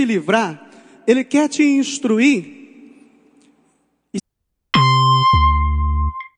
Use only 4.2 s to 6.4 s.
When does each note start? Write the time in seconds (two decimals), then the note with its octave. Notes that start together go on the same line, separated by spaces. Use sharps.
4.75 C3 C6
5.33 D2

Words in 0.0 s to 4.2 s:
livrar, ele quer te instruir. E